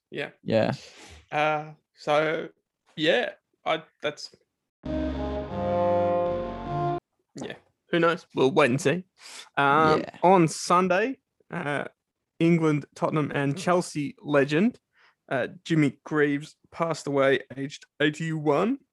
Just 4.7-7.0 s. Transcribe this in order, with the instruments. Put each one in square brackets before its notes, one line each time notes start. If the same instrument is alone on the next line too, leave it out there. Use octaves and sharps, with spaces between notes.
[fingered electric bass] C#2 C4 [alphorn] D#4
[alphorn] G#3
[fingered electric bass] G2 [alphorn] F3
[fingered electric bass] F#1
[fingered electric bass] D3 [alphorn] F4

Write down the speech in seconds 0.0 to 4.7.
Yeah. yeah. Uh, so yeah, I that's